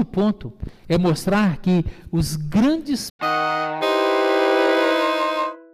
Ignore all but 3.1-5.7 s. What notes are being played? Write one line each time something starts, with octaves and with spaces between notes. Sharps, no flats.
D#3 D#5 F#5
D#4 E4 G4 B4 C5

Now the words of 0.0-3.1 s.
ponto é mostrar que os grandes